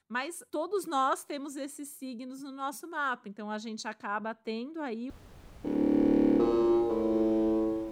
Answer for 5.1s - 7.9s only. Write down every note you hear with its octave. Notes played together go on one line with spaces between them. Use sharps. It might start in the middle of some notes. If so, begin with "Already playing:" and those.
D1
A#2
A2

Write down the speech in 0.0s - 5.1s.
Mas todos nós temos esses signos no nosso mapa, então a gente acaba tendo aí